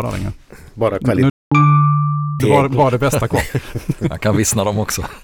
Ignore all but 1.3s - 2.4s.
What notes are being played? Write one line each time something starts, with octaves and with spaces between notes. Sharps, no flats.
D3 D6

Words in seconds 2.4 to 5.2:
det bara, bara det bästa kvar. Jag kan vissna dem också.